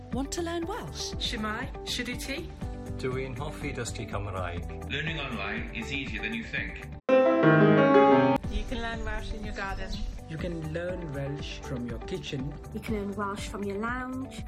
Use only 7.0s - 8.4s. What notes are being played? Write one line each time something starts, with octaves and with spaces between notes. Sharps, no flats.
C4
E4
D#3
G#3
C#4
G#4
C3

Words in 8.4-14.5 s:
You can learn Welsh in your garden. You can learn Welsh from your kitchen. You can learn Welsh from your lounge.